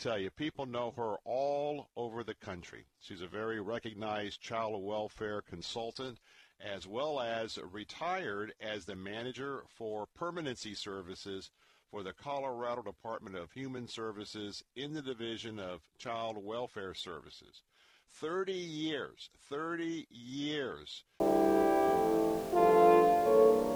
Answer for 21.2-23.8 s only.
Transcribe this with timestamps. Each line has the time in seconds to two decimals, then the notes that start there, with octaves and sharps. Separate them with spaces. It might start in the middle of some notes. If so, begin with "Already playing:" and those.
Already playing: D2 D3 G3 E4 G4
21.83 F2 E3 A3
22.53 G2 F3 A3 F4 A4
23.23 G2 E3 A#3 A4 C#5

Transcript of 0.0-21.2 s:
to tell you, people know her all over the country. She's a very recognized child welfare consultant, as well as retired as the manager for permanency services for the Colorado Department of Human Services in the Division of Child Welfare Services. 30 years, 30 years